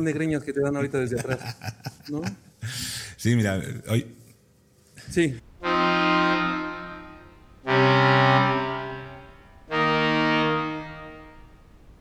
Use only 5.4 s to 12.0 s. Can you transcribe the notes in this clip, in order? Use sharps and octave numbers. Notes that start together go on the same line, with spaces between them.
F3 C4 D#4
C3 G3 C#4
D#3 A#3 D#4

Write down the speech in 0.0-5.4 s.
de greñas que te dan ahorita desde atrás. ¿No? Sí, mira, hoy, Sí,